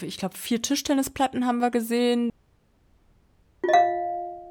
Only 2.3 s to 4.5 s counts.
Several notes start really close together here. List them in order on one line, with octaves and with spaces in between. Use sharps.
F4 D#5 F5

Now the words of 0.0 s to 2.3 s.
Ich glaube, vier Tischtennisplatten haben wir gesehen.